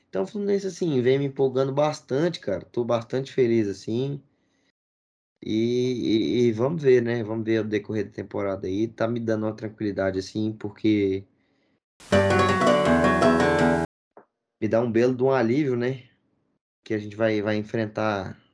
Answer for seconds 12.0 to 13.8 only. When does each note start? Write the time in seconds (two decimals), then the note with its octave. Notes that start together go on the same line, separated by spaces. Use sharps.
12.12 G2 D5
12.30 F#3
12.39 C#5
12.49 F#3
12.61 E5
12.67 D3 D5
12.85 E2
13.04 F#3
13.22 E2 E5
13.40 D3
13.59 E2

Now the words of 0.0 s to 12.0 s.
Então o Fluminense, assim, vem me empolgando bastante, cara. Tô bastante feliz, assim. E, e- e vamos ver, né? Vamos ver o decorrer da temporada aí. Tá me dando uma tranquilidade, assim, porque